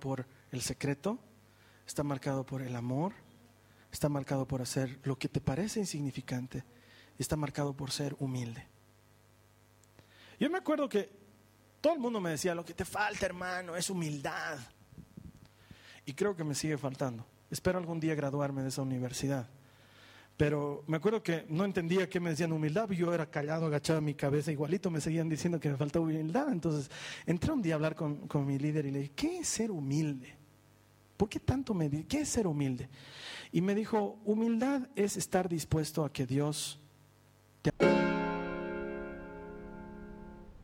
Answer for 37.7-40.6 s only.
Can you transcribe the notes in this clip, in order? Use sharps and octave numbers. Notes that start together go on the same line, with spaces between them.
F3 G#3 C#4